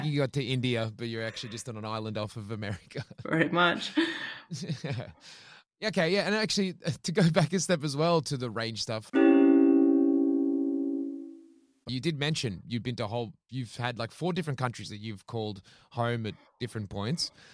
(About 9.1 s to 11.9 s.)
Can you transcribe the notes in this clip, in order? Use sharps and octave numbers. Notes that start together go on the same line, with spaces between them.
C4 C#4 E4 G4 C#5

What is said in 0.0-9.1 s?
you got to India, but you're actually just on an island off of America. Very much. yeah. Okay, yeah, and actually to go back a step as well to the range stuff,